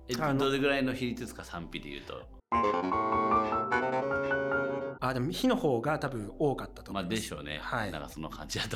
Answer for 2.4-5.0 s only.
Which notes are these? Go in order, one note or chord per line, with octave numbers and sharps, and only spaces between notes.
A#2 C6
G#2
F2
F#2
A2 C#6
C#6
D6
E6
B2 F#6
C3
C3
C#3
F6
F#6
F6
C#3